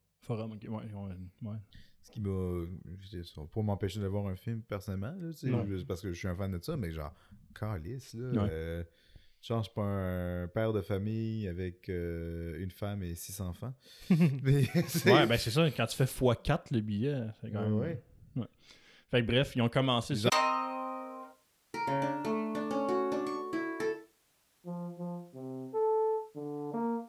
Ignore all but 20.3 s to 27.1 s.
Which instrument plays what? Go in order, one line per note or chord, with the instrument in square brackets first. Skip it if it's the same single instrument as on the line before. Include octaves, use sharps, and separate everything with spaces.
[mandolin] C4 A#4 D#5
[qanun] A#4
C#3
D4
A3
D4
C#4
F#4
D4
C#6
E4
A4
[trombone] F3
F3
C3
A4
D3
A#3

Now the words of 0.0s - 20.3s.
Forum, ok, ouais, ouais. Ce qui m'a. Pour m'empêcher de voir un film personnellement, là, tu sais, parce que je suis un fan de ça, mais genre, calice, là. Ouais. euh, genre, je suis pas un père de famille avec euh, une femme et six enfants. mais c'est- Ouais, ben c'est ça, quand tu fais x4 le billet, c'est quand même. Ouais, ouais. Fait que bref, ils ont commencé Les ça.